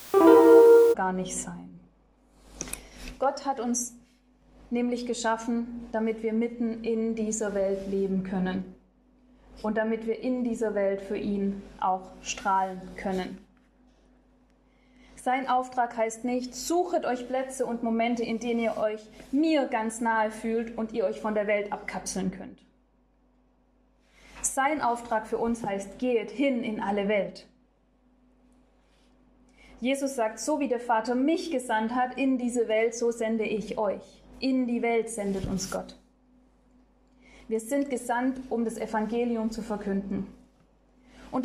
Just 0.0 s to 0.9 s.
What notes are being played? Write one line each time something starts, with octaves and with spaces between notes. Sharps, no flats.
G4
E4
A#4